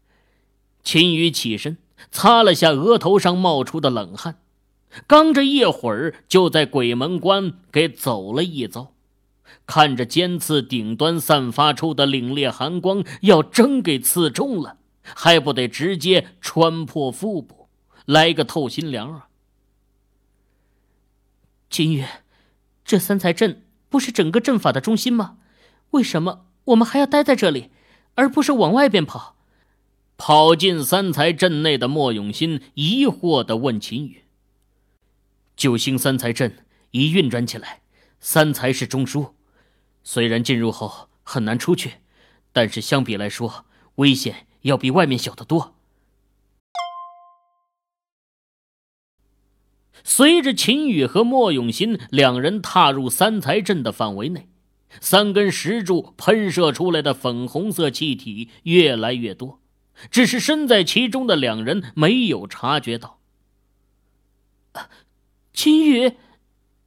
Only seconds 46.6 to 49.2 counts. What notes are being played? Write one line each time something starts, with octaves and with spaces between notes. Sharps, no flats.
F5 C6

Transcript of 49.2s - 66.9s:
随着秦羽和莫永新两人踏入三才阵的范围内，三根石柱喷射出来的粉红色气体越来越多。只是身在其中的两人没有察觉到。秦羽，